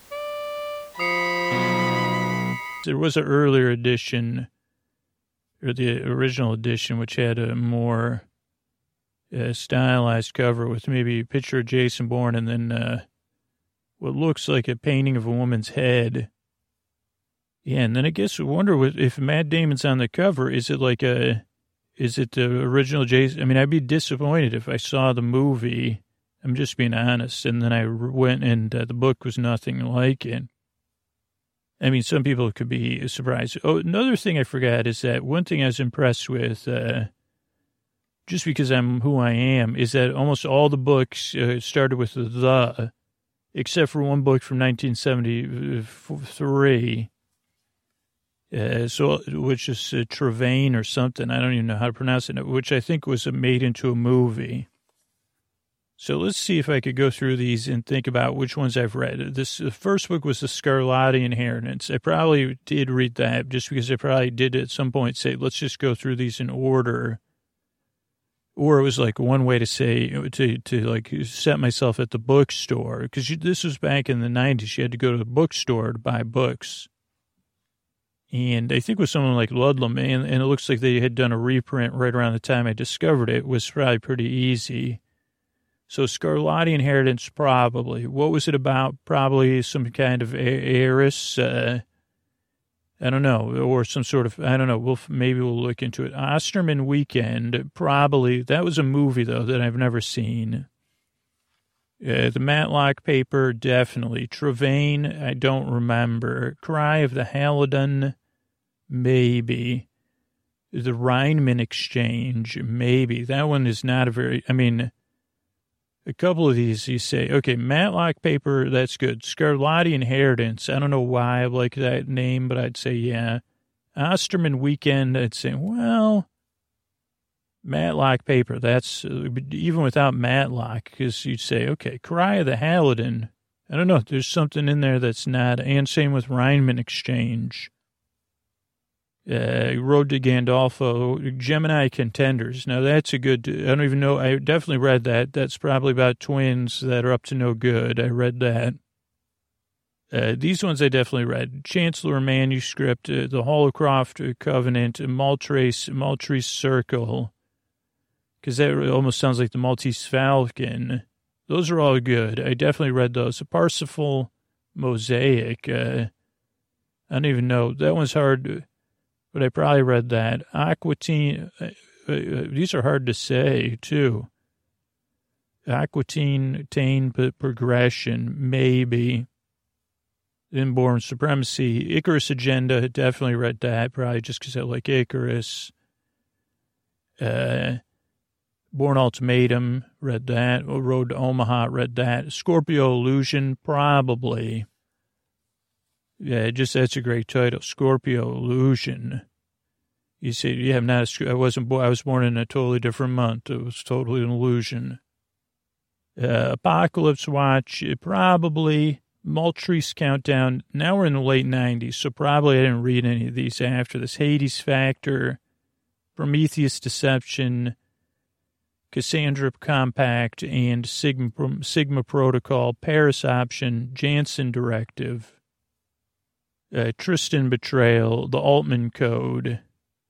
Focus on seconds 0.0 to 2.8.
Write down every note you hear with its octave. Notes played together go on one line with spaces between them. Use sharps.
D5
F3 B5 D#6 C7 C#7
B2 F#3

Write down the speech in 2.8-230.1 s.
There was an earlier edition, or the original edition, which had a more uh, stylized cover with maybe a picture of Jason Bourne and then uh, what looks like a painting of a woman's head yeah, and then I guess I wonder if Matt Damon's on the cover, is it like a, is it the original Jason? I mean, I'd be disappointed if I saw the movie. I'm just being honest. And then I went and uh, the book was nothing like it. I mean, some people could be surprised. Oh, another thing I forgot is that one thing I was impressed with, uh, just because I'm who I am, is that almost all the books uh, started with the, except for one book from 1973 uh, so, which is uh, or something. I don't even know how to pronounce it, which I think was made into a movie. So let's see if I could go through these and think about which ones I've read. This the first book was the Scarlatti Inheritance. I probably did read that just because I probably did at some point say, let's just go through these in order. Or it was like one way to say to to like set myself at the bookstore because this was back in the nineties. You had to go to the bookstore to buy books and I think with someone like Ludlum, and, and it looks like they had done a reprint right around the time I discovered it, was probably pretty easy. So Scarlatti Inheritance, probably. What was it about? Probably some kind of heiress. Uh, I don't know, or some sort of I don't know. We'll maybe we'll look into it. Osterman Weekend, probably. That was a movie though that I've never seen. Uh, the Matlock paper, definitely. Trevayne, I don't remember. Cry of the Halidon, maybe. The Rhinemann Exchange, maybe. That one is not a very, I mean, a couple of these you say, okay, Matlock paper, that's good. Scarlatti Inheritance, I don't know why I like that name, but I'd say, yeah. Osterman Weekend, I'd say, well, Matlock paper. That's uh, even without Matlock, because you'd say, okay, Cry of the Halidon. I don't know. There's something in there that's not. And same with Rhinemann Exchange. Uh, Road to Gandolfo, Gemini Contenders. Now that's a good. I don't even know. I definitely read that. That's probably about twins that are up to no good. I read that. Uh, these ones I definitely read. Chancellor Manuscript, uh, The Holcroft Covenant, Matarese, Circle, because that almost sounds like the Maltese Falcon. Those are all good. I definitely read those. The Parsifal Mosaic. Uh, I don't even know. That one's hard, but I probably read that. Aquitaine. Uh, uh, these are hard to say, too. Aquitaine, Tane Progression, maybe. Inborn Supremacy. Icarus Agenda, definitely read that, probably just because I like Icarus. Uh, Bourne Ultimatum, read that. Road to Omaha, read that. Scorpio Illusion, probably. Yeah, just that's a great title. Scorpio Illusion. You say, yeah, I'm not a, I wasn't born, I was born in a totally different month. It was totally an illusion. Uh, Apocalypse Watch, probably. Matarese Countdown. Now we're in the late 90s, so probably I didn't read any of these after this. Hades Factor, Prometheus Deception, Cassandra Compact, and Sigma, Sigma Protocol, Paris Option, Janson Directive, uh, Tristan Betrayal, The Altman Code.